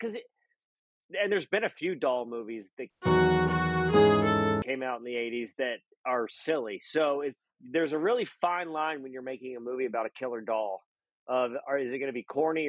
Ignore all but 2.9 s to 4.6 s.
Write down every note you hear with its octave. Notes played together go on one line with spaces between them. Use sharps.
E2 D#3 F#3 F#4
F#4
G#2 E3 G#3 C#4 G#4
A4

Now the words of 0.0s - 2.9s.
cuz and there's been a few doll movies that